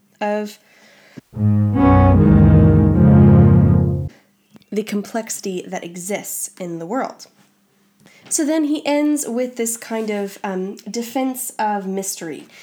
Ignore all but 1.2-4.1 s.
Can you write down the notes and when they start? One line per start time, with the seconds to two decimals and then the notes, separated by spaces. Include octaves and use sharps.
1.34 G#2
1.75 B1 F#2 F#3 B3 C#4
2.18 C#2 F#2 A#2 D#3 E3 G#3
2.93 F2 G#2 C#3 F3 G#3 A#3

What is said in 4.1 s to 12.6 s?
the complexity that exists in the world. So then he ends with this kind of um, defense of mystery